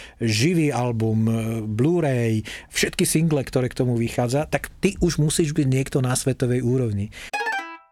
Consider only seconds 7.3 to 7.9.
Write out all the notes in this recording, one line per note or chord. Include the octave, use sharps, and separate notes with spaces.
G#5
A#4
A5
G5
E4